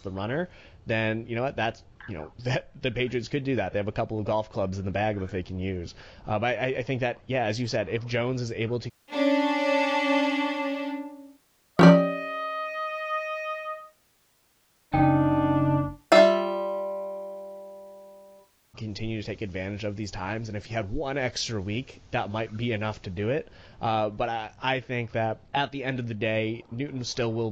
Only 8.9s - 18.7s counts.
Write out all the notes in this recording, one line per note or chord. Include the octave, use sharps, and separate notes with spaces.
C#4 D4
F3 C#4 G4 D5 D#5
F#1 C#3 D4 D#4 G5
G3 F4 E5